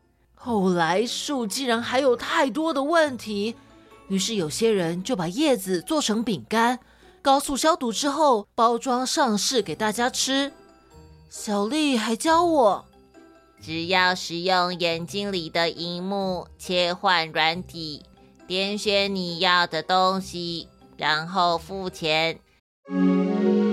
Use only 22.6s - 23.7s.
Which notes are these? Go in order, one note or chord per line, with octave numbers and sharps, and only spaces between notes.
F#3 C#4 G#4 C#5
G#3 F#4 A#4